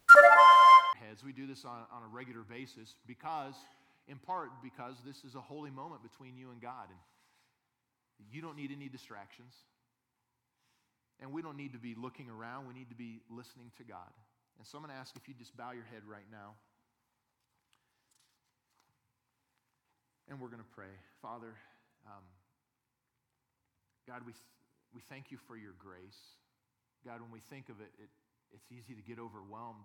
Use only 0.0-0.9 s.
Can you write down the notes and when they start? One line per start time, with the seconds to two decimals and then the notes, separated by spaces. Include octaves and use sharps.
0.09 F6
0.16 D5
0.23 F5
0.30 A5
0.37 C6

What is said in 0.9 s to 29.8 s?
heads. We do this on, on a regular basis because, in part, because this is a holy moment between you and God. And you don't need any distractions. And we don't need to be looking around. We need to be listening to God. And so I'm going to ask if you just bow your head right now. And we're going to pray. Father, um, God, we, th- we thank you for your grace. God, when we think of it, it, it's easy to get overwhelmed